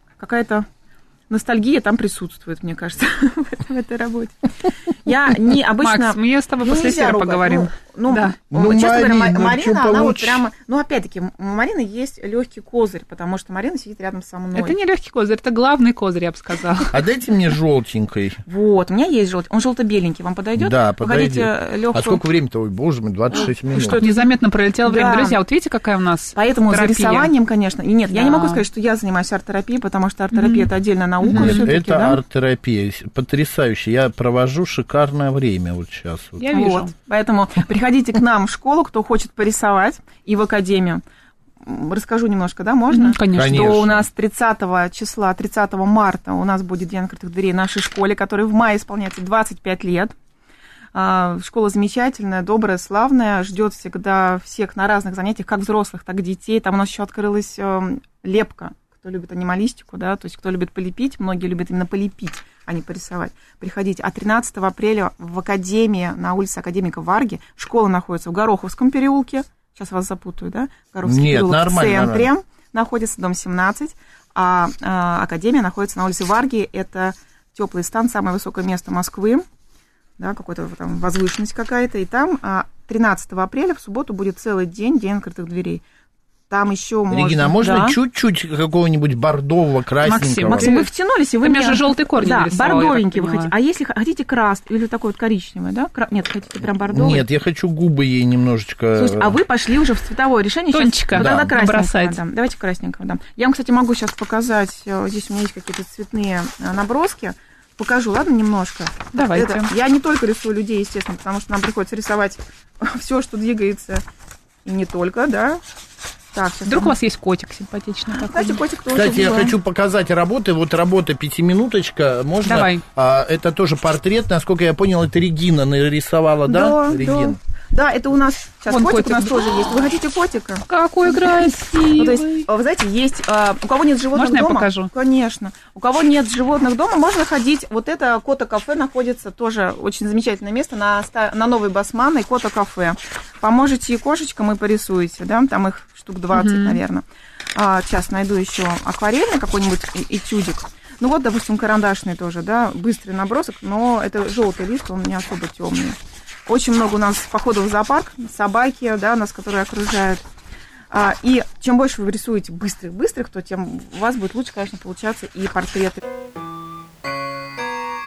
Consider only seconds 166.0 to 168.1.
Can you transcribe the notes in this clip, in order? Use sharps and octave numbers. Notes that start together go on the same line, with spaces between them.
B3 C5
E3 D6
C#3 C#5 C#6 F#6 B6 C7 D7
B3 A#5 D6 G#6 D7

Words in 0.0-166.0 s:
Какая-то ностальгия там присутствует, мне кажется, в этой- работе. Я не обычно... Макс, мы с тобой Ну, после эфира ругать. поговорим. Ну, ну, Да. Ну, честно говоря, Ма- Марина, Марина, чё она вот получше? прямо... Ну, опять-таки, у Марины есть легкий козырь, потому что Марина сидит рядом со мной. Это не легкий козырь, это главный козырь, я бы сказала. А дайте мне желтенькой. Вот, у меня есть желтый. Он желто-беленький. Вам подойдет? Да, подойдет. легкую... А сколько времени-то? Ой, боже мой, 26 минут. Что незаметно пролетело время. Да. Друзья, вот видите, какая у нас Поэтому терапия? за рисованием, конечно. И нет, я не могу сказать, что я занимаюсь арт-терапией, потому что арт-терапия это отдельная наука Нет, это да? арт-терапия. Потрясающе. Я провожу шикарное время вот сейчас. Вот. Я вижу. Вот. Поэтому приходите к нам в школу, кто хочет порисовать, и в академию. Расскажу немножко, да, можно? Конечно. Конечно. Что у нас 30 числа, 30 марта у нас будет День открытых дверей нашей школе, которой в мае исполняется 25 лет. А, Школа замечательная, добрая, славная, ждет всегда всех на разных занятиях, как взрослых, так и детей. Там у нас еще открылась эм, лепка, кто любит анималистику, да, то есть кто любит полепить, многие любят именно полепить, а не порисовать. Приходите. А 13 апреля в Академии, на улице Академика Варги, школа находится в Гороховском переулке, сейчас вас запутаю, да, Гороховский Нет, переулок нормально, в центре, находится дом 17, а, а, Академия находится на улице Варги, это теплый стан, самое высокое место Москвы, да, какой-то там возвышенность какая-то, и там а, 13 апреля в субботу будет целый день, день открытых дверей. Там еще можно... Регина, а можно Да. чуть-чуть какого-нибудь бордового, красненького? Максим, вы втянулись, и вы Ты мне меня- же желтый корень Да, бордовенький вы хотите. А если хотите красный или такой вот коричневый, да? Кра- Нет, хотите прям бордовый? Нет, я хочу губы ей немножечко... Слушайте, а вы пошли уже в цветовое решение. Тончика, да, тогда красненького дам. Давайте красненького дам. Я вам, кстати, могу сейчас показать. э, Здесь у меня есть какие-то цветные э, наброски. Покажу, ладно, немножко? Давайте. Это- я не только рисую людей, естественно, потому что нам приходится рисовать все, что двигается, и не только, да. Так, Вдруг у вас есть котик симпатичный такой? Кстати, котик тоже Кстати, я хочу показать работы. Вот работа пятиминуточка. Можно? Давай. А, это тоже портрет. Насколько я понял, это Регина нарисовала, да? Да, Регин? да. Да, это у нас... Сейчас Вон котик, котик. у нас тоже есть. Вы хотите котика? Какой Ну, красивый. то есть, а, вы знаете, есть, а, у кого нет животных Можно я дома... покажу? Конечно. У кого нет животных дома, можно ходить. Вот это Кота-кафе находится тоже очень замечательное место на, на Новой Басманной Кота-кафе. Поможете и кошечкам, и порисуете, да, там их штук 20, наверное. А, сейчас найду еще акварельный какой-нибудь этюдик. Ну вот, допустим, карандашный тоже, да, быстрый набросок, но это желтый лист, он не особо темный. Очень много у нас походов в зоопарк, собаки, да, нас, которые окружают. А, и чем больше вы рисуете быстрых-быстрых, то тем у вас будет лучше, конечно, получаться и портреты